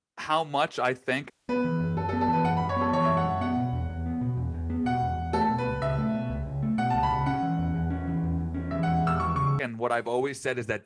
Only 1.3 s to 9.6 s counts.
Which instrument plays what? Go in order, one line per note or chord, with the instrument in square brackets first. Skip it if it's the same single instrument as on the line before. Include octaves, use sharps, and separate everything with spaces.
[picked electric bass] B3 [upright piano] B4
[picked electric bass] E3
F#2
[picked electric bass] F#2 [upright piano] A4
[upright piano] A4
[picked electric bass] B3
[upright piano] A4
[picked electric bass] E3 [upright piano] B4
[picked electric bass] F#2 [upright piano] F#5
[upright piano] B5
[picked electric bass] F#2
[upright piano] C#5
[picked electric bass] B3 [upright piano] A4
[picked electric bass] E3 [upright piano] C#5
[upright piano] E5
[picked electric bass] F#2
[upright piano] F#5
[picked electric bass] F#2
[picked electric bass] B3 [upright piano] F#5
[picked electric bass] B2
E2
E2
B3
B2
E2
E2
B3
[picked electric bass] B2 [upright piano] F#5
[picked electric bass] E2
E2
[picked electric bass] A3 [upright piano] A4
[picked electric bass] B2
[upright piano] B4
[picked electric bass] C#2
[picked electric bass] C#2 [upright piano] E5
[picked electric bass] A3
B2
C#2
C#2
A3
[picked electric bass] B2 [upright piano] F#5
[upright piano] A5
[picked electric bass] C#2
[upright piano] B5
[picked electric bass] C#2
[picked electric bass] C#4 [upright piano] F#5
[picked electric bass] E3
E2
E2
C#4
E3
E2
E2
C#4
[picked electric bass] E3 [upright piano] E5
[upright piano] F#5
[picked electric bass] E2
[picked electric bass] E2 [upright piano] E6
[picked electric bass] E3 [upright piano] C#6
[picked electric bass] C#3 [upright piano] C#6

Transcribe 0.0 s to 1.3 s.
how much I think